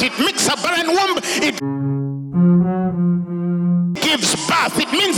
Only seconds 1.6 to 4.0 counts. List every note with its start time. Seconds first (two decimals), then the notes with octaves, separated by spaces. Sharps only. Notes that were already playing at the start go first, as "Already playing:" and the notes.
Already playing: C#3
2.34 F3
2.64 F#3
2.93 F3
3.23 F3